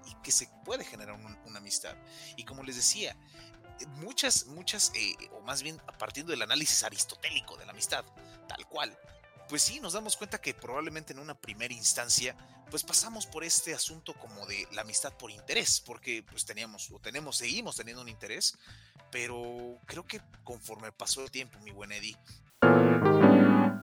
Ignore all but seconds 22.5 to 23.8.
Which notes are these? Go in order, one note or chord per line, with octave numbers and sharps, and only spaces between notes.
A#2 E3 B3 A4 C#5 F6
G#2 D#3 G4
A2 G3 G#3 B3 C#4 D4